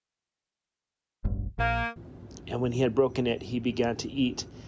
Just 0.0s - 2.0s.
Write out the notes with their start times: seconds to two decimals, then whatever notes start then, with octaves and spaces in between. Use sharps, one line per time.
1.25 E1 A1 G2
1.58 A#1 A#3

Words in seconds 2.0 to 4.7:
And when he had broken it, he began to eat.